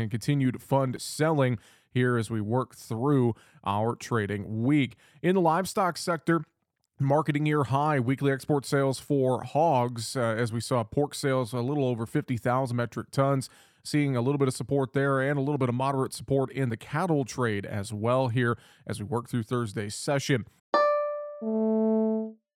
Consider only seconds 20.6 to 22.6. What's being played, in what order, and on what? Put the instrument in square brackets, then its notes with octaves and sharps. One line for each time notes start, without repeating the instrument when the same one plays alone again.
[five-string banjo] D5
[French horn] A3